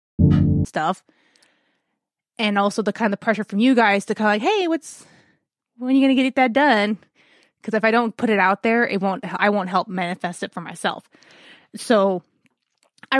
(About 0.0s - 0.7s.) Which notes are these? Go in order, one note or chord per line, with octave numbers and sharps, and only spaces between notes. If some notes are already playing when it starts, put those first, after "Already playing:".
G1 F2 D3 A3